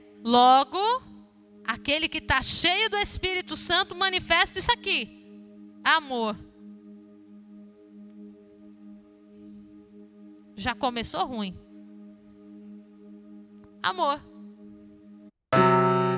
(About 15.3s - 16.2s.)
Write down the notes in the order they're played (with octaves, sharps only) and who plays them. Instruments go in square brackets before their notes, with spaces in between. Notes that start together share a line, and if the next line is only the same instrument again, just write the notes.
[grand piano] C3 F#3